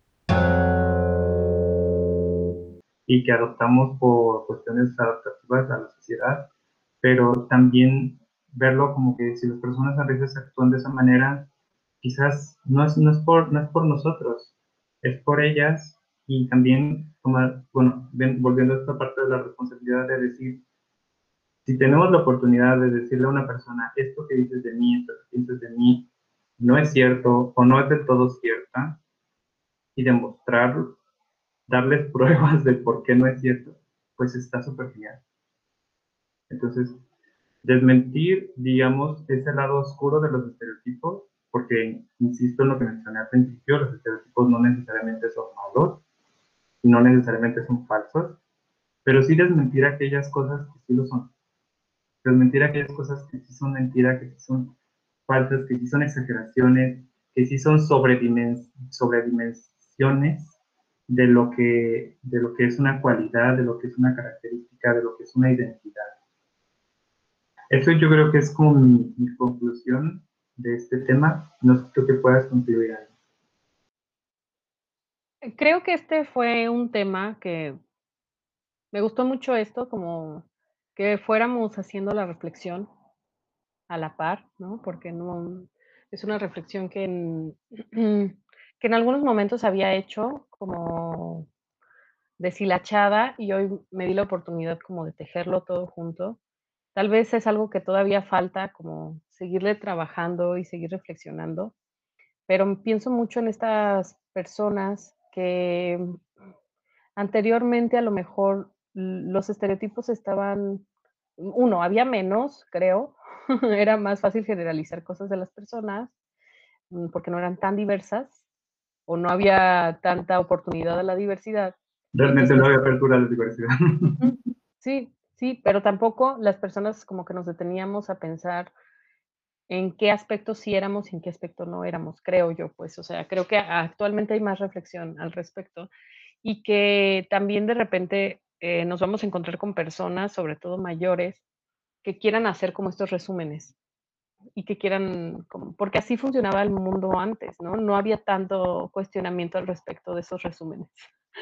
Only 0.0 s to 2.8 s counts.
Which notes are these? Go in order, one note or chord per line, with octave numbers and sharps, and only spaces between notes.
F2 F#3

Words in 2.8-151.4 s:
y que adoptamos por cuestiones adaptativas a la sociedad, pero también verlo como que si las personas a veces actúan de esa manera, quizás no es, no es, por, no es por nosotros, es por ellas y también tomar, bueno, volviendo a esta parte de la responsabilidad de decir, si tenemos la oportunidad de decirle a una persona, esto que dices de mí, esto que piensas de mí, no es cierto o no es del todo cierta, y demostrar, darles pruebas de por qué no es cierto, pues está súper genial. Entonces, desmentir, digamos, ese lado oscuro de los estereotipos, porque, insisto en lo que mencioné al principio, los estereotipos no necesariamente son malos, no necesariamente son falsos, pero sí desmentir aquellas cosas que sí lo son desmentir aquellas cosas que sí son mentiras, que sí son falsas, que sí son exageraciones, que sí son sobredimensiones de lo, que, de lo que es una cualidad, de lo que es una característica, de lo que es una identidad. Eso yo creo que es como mi, conclusión de este tema. No tú que puedas contribuir a Creo que este fue un tema que me gustó mucho esto, como que fuéramos haciendo la reflexión a la par, ¿no? Porque no, es una reflexión que en, que en algunos momentos había hecho como deshilachada y hoy me di la oportunidad como de tejerlo todo junto. Tal vez es algo que todavía falta como seguirle trabajando y seguir reflexionando, pero pienso mucho en estas personas que anteriormente a lo mejor los estereotipos estaban, uno, había menos, creo, era más fácil generalizar cosas de las personas mm, porque no eran tan diversas o no había tanta oportunidad a la diversidad. Realmente no había apertura a la diversidad. Sí, sí, pero tampoco las personas como que nos deteníamos a pensar en qué aspecto sí éramos y en qué aspecto no éramos, creo yo, pues, o sea, creo que actualmente hay más reflexión al respecto y que también de repente eh, nos vamos a encontrar con personas, sobre todo mayores, que quieran hacer como estos resúmenes y que quieran, porque así funcionaba el mundo antes, ¿no? No había tanto cuestionamiento al respecto de esos resúmenes.